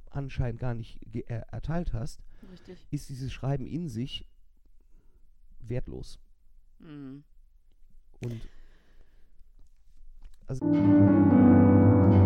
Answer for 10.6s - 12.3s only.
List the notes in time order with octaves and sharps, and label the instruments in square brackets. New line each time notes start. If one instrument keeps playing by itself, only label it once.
[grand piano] E3 D4
G2
D4
G2
C#4
E3
G2 B3
E3
G2
G2
F#2